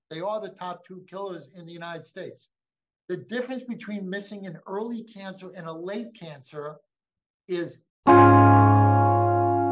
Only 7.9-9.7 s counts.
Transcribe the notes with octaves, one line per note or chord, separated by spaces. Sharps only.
G#2 C#4 F4 G#5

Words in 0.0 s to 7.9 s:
they are the top two killers in the United States. The difference between missing an early cancer and a late cancer is